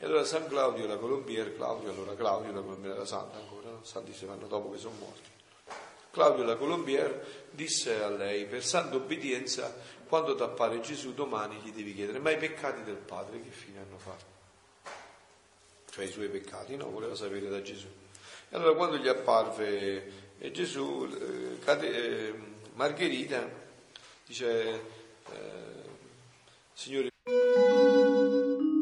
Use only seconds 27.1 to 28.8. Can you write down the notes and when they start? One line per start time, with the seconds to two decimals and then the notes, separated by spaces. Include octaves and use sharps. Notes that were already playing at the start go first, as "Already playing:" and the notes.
27.27 B3 B4
27.42 B3
27.56 G#3
27.71 C#4
28.59 D#4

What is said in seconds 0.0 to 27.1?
allora San Claudio la Colombier, Claudio, allora Claudio la Colombier era santa ancora, no? Santi si fanno dopo che sono morti. Claudio la Colombier disse a lei, per santa obbedienza, quando ti appare Gesù domani gli devi chiedere, ma i peccati del Padre che fine hanno fatto? Cioè i suoi peccati, no? Voleva sapere da Gesù. E allora quando gli apparve eh, Gesù, eh, eh, Margherita dice, eh, Signore,